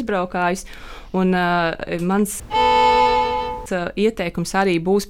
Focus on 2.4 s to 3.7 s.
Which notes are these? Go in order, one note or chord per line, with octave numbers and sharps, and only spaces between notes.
B3 A4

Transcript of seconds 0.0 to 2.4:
izbraukājis. Un, uh, mans